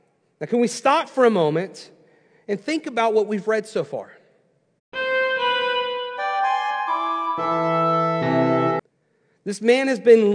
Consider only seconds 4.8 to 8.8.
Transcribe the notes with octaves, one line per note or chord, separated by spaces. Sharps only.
C5
B4
D5 G5
G#5 C6
E4 D6
E3 A4 E5
C3 E3 A#6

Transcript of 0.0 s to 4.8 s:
Now, can we stop for a moment and think about what we've read so far?